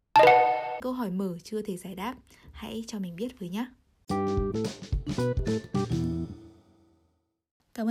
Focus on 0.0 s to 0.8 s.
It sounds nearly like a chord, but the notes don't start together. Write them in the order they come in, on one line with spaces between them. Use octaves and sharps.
A5 D#5 B4 F#5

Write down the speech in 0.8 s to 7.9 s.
câu hỏi mở chưa thể giải đáp hãy cho mình biết với nhé Cảm